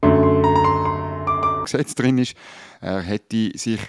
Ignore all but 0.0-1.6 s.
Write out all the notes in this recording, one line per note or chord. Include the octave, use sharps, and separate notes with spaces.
F#2 D3 A3 C6
C6
A#5
A#5
C6
C6
D6
D6